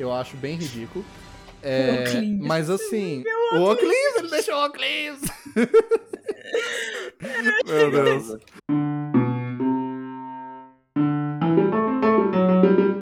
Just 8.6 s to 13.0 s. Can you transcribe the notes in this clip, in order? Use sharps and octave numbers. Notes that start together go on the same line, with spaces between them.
D3
B2
C3
D3
E3
G3
A3
C4
A3
G3
F#3
F#3
G3
G3